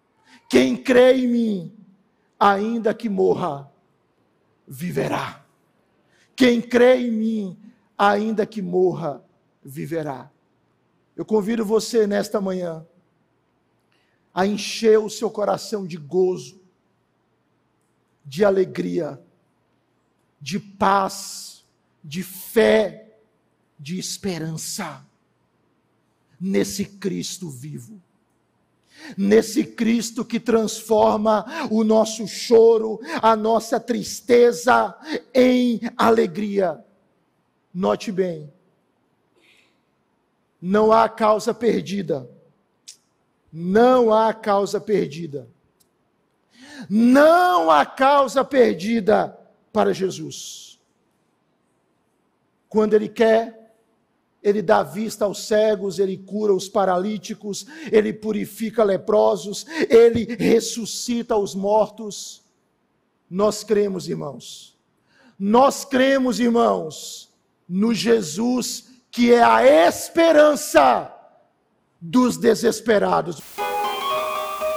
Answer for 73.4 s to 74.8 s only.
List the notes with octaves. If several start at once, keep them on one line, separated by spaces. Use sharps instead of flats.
G#4 B4 D5
G4 C6
C#6
A#4 D#5
D6
G4 D6
D#5 D6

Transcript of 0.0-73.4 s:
quem crê em mim, ainda que morra, viverá. Quem crê em mim, ainda que morra, viverá. Eu convido você nesta manhã a encher o seu coração de gozo, de alegria, de paz, de fé, de esperança nesse Cristo vivo. Nesse Cristo que transforma o nosso choro, a nossa tristeza em alegria. Note bem, não há causa perdida. Não há causa perdida. Não há causa perdida para Jesus. Quando Ele quer, Ele dá vista aos cegos, Ele cura os paralíticos, Ele purifica leprosos, Ele ressuscita os mortos. Nós cremos, irmãos. Nós cremos, irmãos, no Jesus que é a esperança dos desesperados.